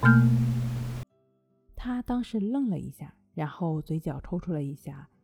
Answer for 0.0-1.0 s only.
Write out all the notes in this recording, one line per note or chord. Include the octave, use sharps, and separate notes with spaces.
B2 A3 A#3 F6 G6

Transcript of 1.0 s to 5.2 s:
他当时愣了一下，然后嘴角抽搐了一下，